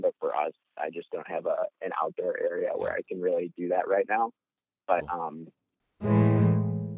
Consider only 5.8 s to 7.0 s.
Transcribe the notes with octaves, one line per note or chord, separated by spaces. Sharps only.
A2 E3 G#3